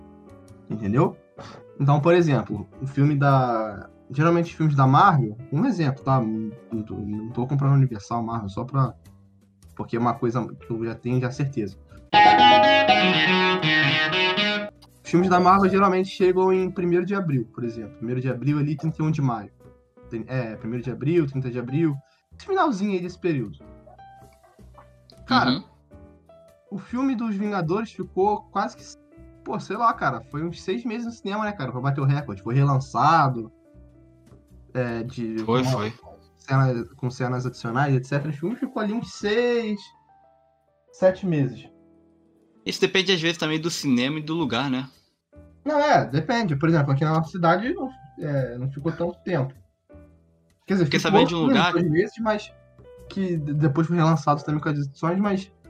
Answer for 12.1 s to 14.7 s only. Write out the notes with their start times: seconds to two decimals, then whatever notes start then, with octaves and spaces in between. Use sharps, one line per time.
12.14 G#3 G#5
12.25 F#5
12.38 B3 G#5
12.51 D#5
12.63 C#4
12.88 G#3 F#5
13.01 F#3
13.13 D#3
13.27 F#3
13.63 D#3
13.82 C#3
13.88 D#3
14.13 F#3
14.37 G#3